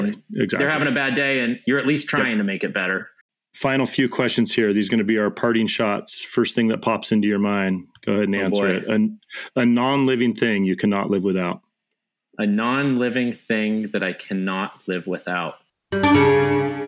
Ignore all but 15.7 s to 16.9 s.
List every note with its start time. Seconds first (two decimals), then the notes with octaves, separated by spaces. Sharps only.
15.92 G3
16.03 D4
16.14 C#3